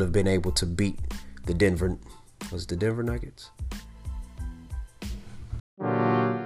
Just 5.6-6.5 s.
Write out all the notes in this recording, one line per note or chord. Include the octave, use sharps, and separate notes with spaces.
A#2 D3 E3 F#3 F4 G4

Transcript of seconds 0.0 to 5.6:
have been able to beat the Denver was the Denver Nuggets.